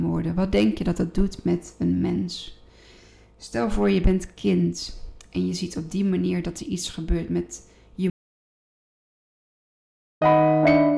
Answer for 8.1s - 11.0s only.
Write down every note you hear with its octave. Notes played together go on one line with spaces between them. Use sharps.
D#3 D#5 F#5 B5
D4 E5 C#7